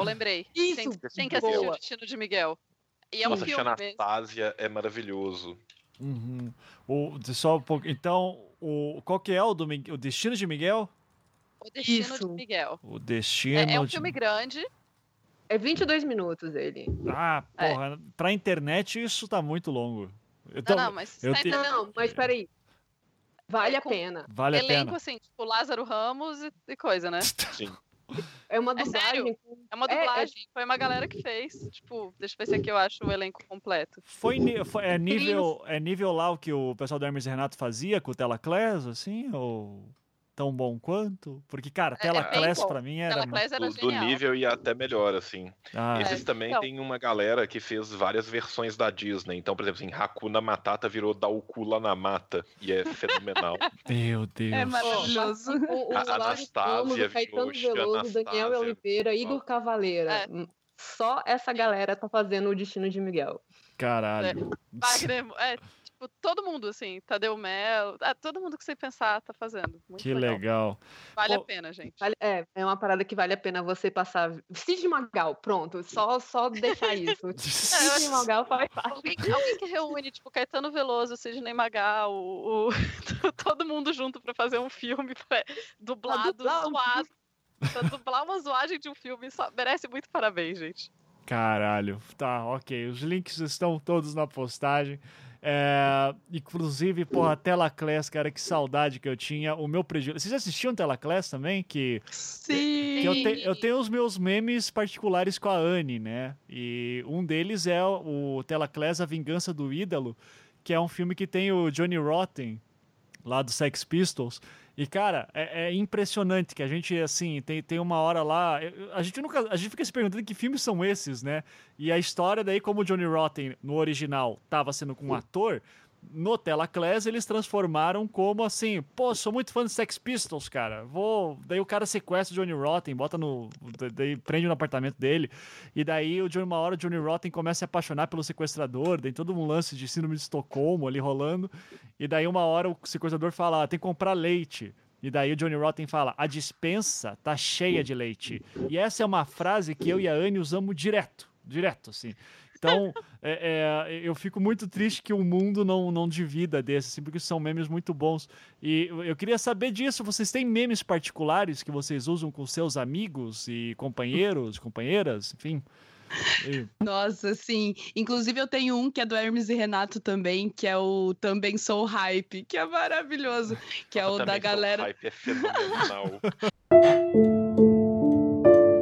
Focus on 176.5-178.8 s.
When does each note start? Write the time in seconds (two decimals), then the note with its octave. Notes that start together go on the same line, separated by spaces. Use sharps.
176.71 F4 E5
177.14 A3
177.58 A3
178.02 D4
178.45 F4 D5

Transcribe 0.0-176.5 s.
lembrei. Isso, Tem, tem que assistir boa. o Destino de Miguel. E é um Nossa, filme mesmo. Xanastasia é maravilhoso. Uhum. O, só um pouco. Então, o, qual que é o do o Destino de Miguel? O Destino Isso. de Miguel. O Destino É, é um de... filme grande. É 22 minutos ele. Ah, porra, pra internet isso tá muito longo. Então, não, não, mas eu tá te-? Não, mas peraí. Vale É a pena. vale a Elenco, pena. assim, tipo Lázaro Ramos e, e coisa, né? Sim. É uma É dublagem. sério? com- É uma É, é- dublagem. Foi uma galera que fez. Tipo, deixa eu ver se aqui eu acho o elenco completo. Foi, foi- é, nível, é nível lá o que o pessoal do Hermes e Renato fazia com o Telaclass, assim? Ou tão bom quanto? Porque, cara, É- é bem Telaclass bom. pra mim era... Telaclass era Do, do nível e até melhor, assim. Ah, Esses também então. tem uma galera que fez várias versões da Disney. Então, por exemplo, assim, Hakuna Matata virou o lá na mata. E é fenomenal. meu Deus. É maravilhoso. O, o A Anastasia Caetano virou Veloso, Daniel. Oliveira, Igor Cavaleira. É. Só essa galera tá fazendo o destino de Miguel. Caralho. Wagner, é, tipo, todo mundo, assim, Tadeu Melo, ah, todo mundo que você pensar tá fazendo. Muito Que legal. Vale Pô, a pena, gente. Vale- é, é uma parada que vale a pena você passar. Cidne Magal, pronto. Só, só deixar isso. Cidne Magal faz parte. Alguém, alguém que reúne, tipo, Caetano Veloso, Sidney Magal, o, o- todo mundo junto pra fazer um filme pra- dublado, Pra dublar zoado. Pra dublar uma zoagem de um filme, só merece muito parabéns, gente. Caralho, tá, ok. Os links estão todos na postagem. É, inclusive, porra, Tela Class, cara, que saudade que eu tinha. O meu prejuízo. Vocês assistiam Tela Class também? Que, Sim! que eu, te- eu tenho os meus memes particulares com a Anne, né? E um deles é o Tela Class, A Vingança do Ídolo, que é um filme que tem o Johnny Rotten, lá do Sex Pistols. E, cara, é, é impressionante que a gente, assim, tem, tem uma hora lá. A gente nunca. A gente fica se perguntando que filmes são esses, né? E a história, daí, como o Johnny Rotten, no original, tava sendo com um ator. No Tela Class, eles transformaram como assim, pô, sou muito fã de Sex Pistols, cara. Vou. Daí o cara sequestra o Johnny Rotten, bota no. Daí prende no apartamento dele. E daí o Johnny, uma hora o Johnny Rotten começa a se apaixonar pelo sequestrador, tem todo um lance de síndrome de Estocolmo ali rolando. E daí uma hora o sequestrador fala: ah, tem que comprar leite. E daí o Johnny Rotten fala: a dispensa tá cheia de leite. E essa é uma frase que eu e a Anne usamos direto, direto, assim. Então, é- é, eu fico muito triste que o mundo não, não divida desses, assim, porque são memes muito bons. E eu- queria saber disso. Vocês têm memes particulares que vocês usam com seus amigos e companheiros, companheiras, enfim? Nossa, sim. Inclusive, eu tenho um que é do Hermes e Renato também, que é o Também Sou Hype, que é maravilhoso. Que é o da galera. hype é fenomenal.